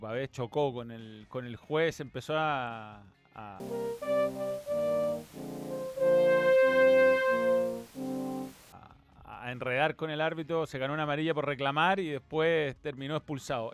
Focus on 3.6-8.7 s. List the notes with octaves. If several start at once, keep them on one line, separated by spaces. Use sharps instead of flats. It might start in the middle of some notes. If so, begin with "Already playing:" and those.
Already playing: C3 G3 A#3
A#4
C3 G3 C4 D5
D5
G2 D#3 A#3 D5
D3 F3 G#3 C4
C5
D3 F3 A#3 C5
G2 F3 C4
A#2 F3 A#3
D3 G3 C4